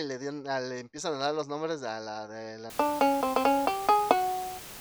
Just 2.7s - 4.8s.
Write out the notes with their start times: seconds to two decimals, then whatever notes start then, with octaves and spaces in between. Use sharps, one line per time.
2.79 D4
3.01 C#4
3.23 C4
3.36 C4
3.45 C#4
3.67 G4
3.89 G#4
4.11 F#4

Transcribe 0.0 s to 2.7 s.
y le, le empiezan a dar los nombres de la, de la